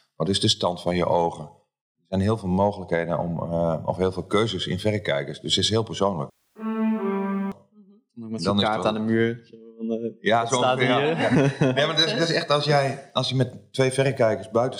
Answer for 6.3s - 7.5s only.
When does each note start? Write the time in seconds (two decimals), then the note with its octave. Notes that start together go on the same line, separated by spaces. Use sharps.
6.60 A3
7.02 G3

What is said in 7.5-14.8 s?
Mm-hmm. Met zo'n kaart aan de muur. Ja, zo ongeveer. Ja, ja. Nee, maar dat is, dat is, echt als jij, als je met twee verrekijkers buiten